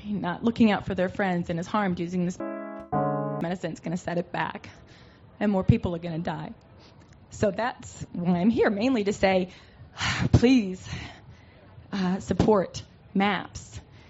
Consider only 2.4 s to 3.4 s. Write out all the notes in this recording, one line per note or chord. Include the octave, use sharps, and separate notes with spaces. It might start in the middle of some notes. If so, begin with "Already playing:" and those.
Already playing: G#3 C#4 E4
D3 G#3 C#4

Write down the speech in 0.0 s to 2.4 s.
not looking out for their friends and is harmed using this